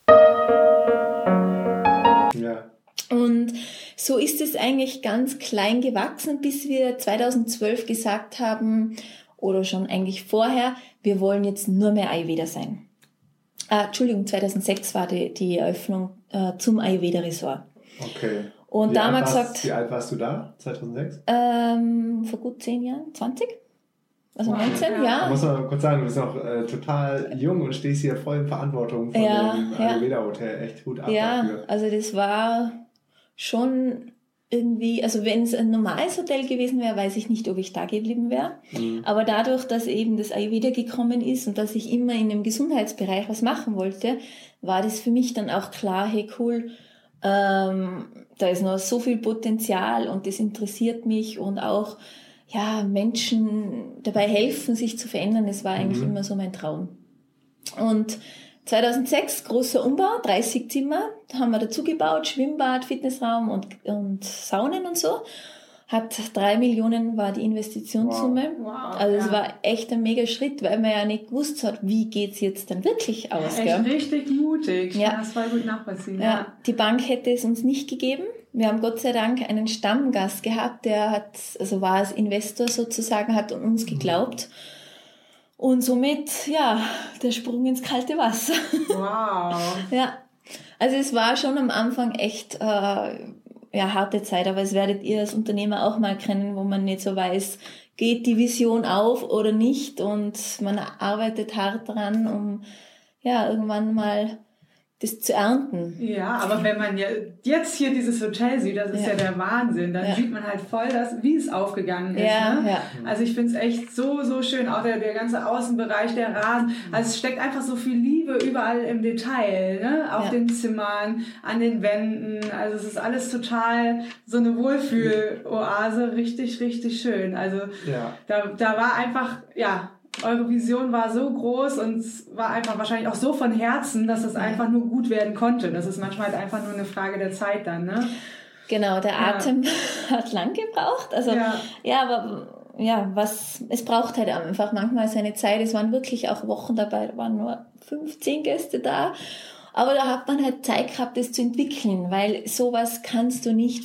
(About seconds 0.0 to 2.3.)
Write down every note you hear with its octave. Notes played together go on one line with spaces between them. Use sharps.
A#3 D#5
A#3
A#3
F#3
A#3
G#5
A#3 A#5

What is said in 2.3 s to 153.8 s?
Ja. Und so ist es eigentlich ganz klein gewachsen, bis wir 2012 gesagt haben, oder schon eigentlich vorher, wir wollen jetzt nur mehr Ayurveda sein. Ah, Entschuldigung, 2006 war die, die Eröffnung äh, zum Ayurveda Resort. Okay. Und wie da haben wir gesagt. Wie alt warst du da, 2006? Ähm, vor gut zehn Jahren, 20? Also 19, ja. ja. Ich muss mal kurz sagen, du bist noch äh, total jung und stehst hier voll in Verantwortung von ja, dem Ayurveda Hotel. Echt gut ab Ja, dafür. also das war schon irgendwie, also wenn es ein normales Hotel gewesen wäre, weiß ich nicht, ob ich da geblieben wäre. Mhm. Aber dadurch, dass eben das Ayurveda gekommen ist und dass ich immer in dem Gesundheitsbereich was machen wollte, war das für mich dann auch klar, hey cool, ähm, da ist noch so viel Potenzial und das interessiert mich und auch ja Menschen dabei helfen, sich zu verändern. Das war eigentlich mhm. immer so mein Traum. Und 2006 großer Umbau, 30 Zimmer, da haben wir dazu gebaut, Schwimmbad, Fitnessraum und, und Saunen und so. Hat drei Millionen war die Investitionssumme. Wow. Wow, also es war echt ein mega Schritt, weil man ja nicht gewusst hat, wie geht's jetzt dann wirklich aus. Echt gell? richtig mutig. Ja. Das war gut nachvollziehen. Ja. ja. Die Bank hätte es uns nicht gegeben. Wir haben Gott sei Dank einen Stammgast gehabt, der hat, also war als Investor sozusagen, hat an uns geglaubt. Mhm und somit, ja, der Sprung ins kalte Wasser. Wow. ja. Also es war schon am Anfang echt äh, ja, harte Zeit, aber es werdet ihr als Unternehmer auch mal kennen, wo man nicht so weiß, geht die Vision auf oder nicht und man arbeitet hart dran, um ja irgendwann mal das zu ernten. Ja, aber wenn man ja jetzt hier dieses Hotel sieht, das ist ja, ja der Wahnsinn. Dann ja. sieht man halt voll, dass, wie es aufgegangen ist. Ja, ne? ja. Also ich finde es echt so, so schön. Auch der, der ganze Außenbereich, der Rasen. Also es steckt einfach so viel Liebe überall im Detail, ne? Auf ja. den Zimmern, an den Wänden. Also es ist alles total so eine Wohlfühl-Oase. Richtig, richtig schön. Also ja. da, da war einfach, ja, eure Vision war so groß und war einfach wahrscheinlich auch so von Herzen, dass es einfach nur gut werden konnte. Das ist manchmal halt einfach nur eine Frage der Zeit dann, ne? Genau, der Atem ja. hat lang gebraucht. Also ja, ja aber ja, was, es braucht halt einfach manchmal seine Zeit. Es waren wirklich auch Wochen dabei, da waren nur 15 Gäste da. Aber da hat man halt Zeit gehabt, das zu entwickeln, weil sowas kannst du nicht